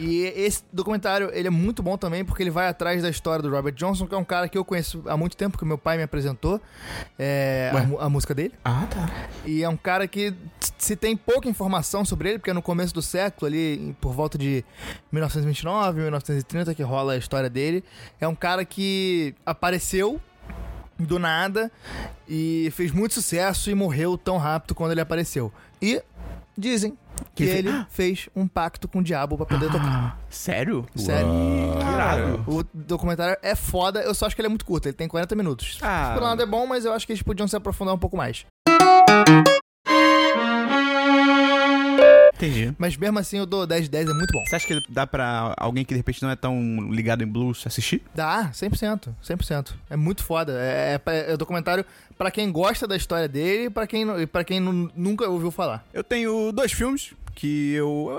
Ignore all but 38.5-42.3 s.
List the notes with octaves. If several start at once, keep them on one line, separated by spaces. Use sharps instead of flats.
E4
F#4
G#3
D#3
C#5
D#4 C#5 C6
A#3
C#4
C5 D5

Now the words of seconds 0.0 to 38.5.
E esse documentário, ele é muito bom também, porque ele vai atrás da história do Robert Johnson, que é um cara que eu conheço há muito tempo, que meu pai me apresentou é, a, a música dele. Ah, tá. E é um cara que se tem pouca informação sobre ele, porque é no começo do século, ali por volta de 1929, 1930, que rola a história dele. É um cara que apareceu do nada e fez muito sucesso e morreu tão rápido quando ele apareceu. E dizem que Que fe- ele fez um pacto com o diabo pra poder tocar. Sério? Sério. Irado. O documentário é foda, eu só acho que ele é muito curto, ele tem 40 minutos. Ah. Por um lado é bom, mas eu acho que eles podiam se aprofundar um pouco mais.